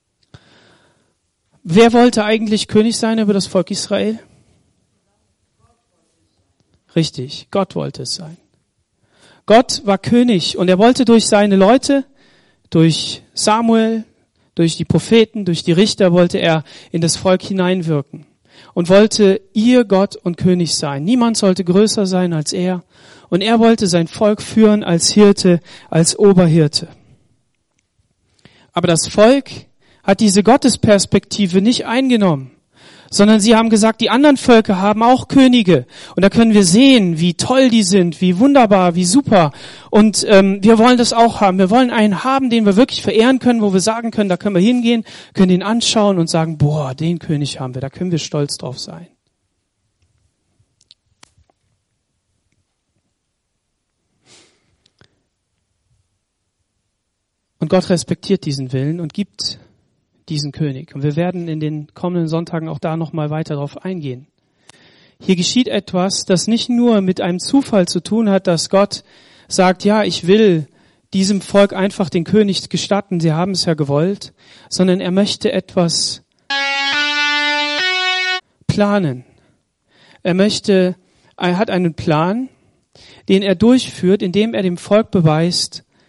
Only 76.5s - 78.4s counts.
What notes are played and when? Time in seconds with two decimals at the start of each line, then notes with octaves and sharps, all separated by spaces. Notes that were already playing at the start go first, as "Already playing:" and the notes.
Already playing: C#4
76.93 D4
77.79 F#4